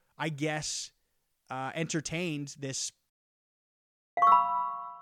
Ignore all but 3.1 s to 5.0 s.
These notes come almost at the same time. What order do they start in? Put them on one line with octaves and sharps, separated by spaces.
F5 C#6 E6 B5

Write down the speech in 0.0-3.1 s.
I guess, uh, entertained this.